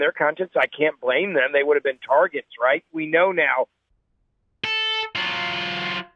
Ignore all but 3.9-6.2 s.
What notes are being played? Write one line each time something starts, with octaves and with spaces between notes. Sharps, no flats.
A4
F#3 F4